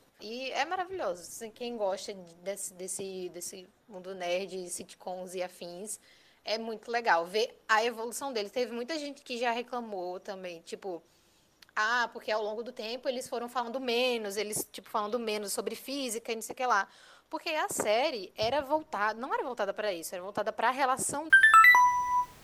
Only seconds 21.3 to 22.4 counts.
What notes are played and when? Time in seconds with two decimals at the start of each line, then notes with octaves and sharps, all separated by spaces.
21.33 G6
21.43 A6
21.54 E6
21.64 B6
21.75 B5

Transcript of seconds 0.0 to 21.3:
E é maravilhoso. Assim, quem gosta desse, desse, desse mundo nerd, sitcoms e afins, é muito legal ver a evolução deles. Teve muita gente que já reclamou também, tipo, ah, porque ao longo do tempo eles foram falando menos, eles, tipo, falando menos sobre física e não sei o que lá. Porque a série era voltada, não era voltada para isso, era voltada para a relação